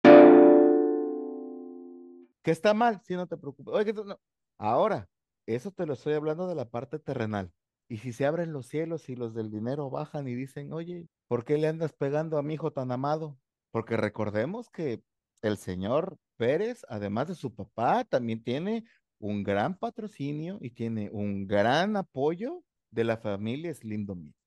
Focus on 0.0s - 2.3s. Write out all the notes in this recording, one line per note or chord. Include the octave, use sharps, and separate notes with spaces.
C4 D4 F4 F#4 A4 D5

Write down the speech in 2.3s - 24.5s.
Que está mal, si no te preocupes. Ahora, eso te lo estoy hablando de la parte terrenal. Y si se abren los cielos y los del dinero bajan y dicen, oye, ¿por qué le andas pegando a mi hijo tan amado? Porque recordemos que el señor Pérez, además de su papá, también tiene un gran patrocinio y tiene un gran apoyo de la familia Slim Domit.